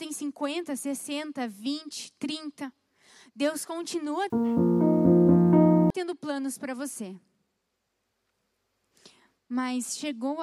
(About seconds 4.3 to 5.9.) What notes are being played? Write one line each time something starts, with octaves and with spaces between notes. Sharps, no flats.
A#3
F3
D#4
F3
F3
D#4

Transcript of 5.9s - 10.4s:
tendo planos para você. Mas chegou